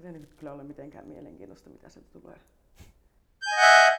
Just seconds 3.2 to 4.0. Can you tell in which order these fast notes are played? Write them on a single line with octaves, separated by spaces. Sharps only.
G6 G#5 D#5 F#5 E5